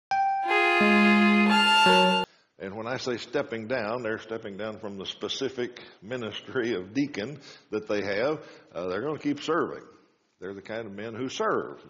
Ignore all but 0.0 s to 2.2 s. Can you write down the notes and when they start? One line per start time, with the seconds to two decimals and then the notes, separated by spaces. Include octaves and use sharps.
0.11 G5
0.45 F4 G#4
0.81 G#3
1.49 A5 F6
1.86 F#3 A#4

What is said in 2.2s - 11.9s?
And when I say stepping down, they're stepping down from the specific ministry of deacon that they have. Uh, they're going to keep serving. They're the kind of men who serve.